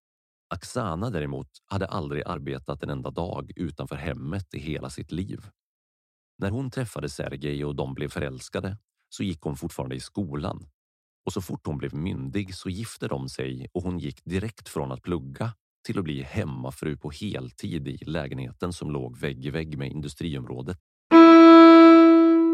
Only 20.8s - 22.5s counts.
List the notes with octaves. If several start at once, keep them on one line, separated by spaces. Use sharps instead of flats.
E4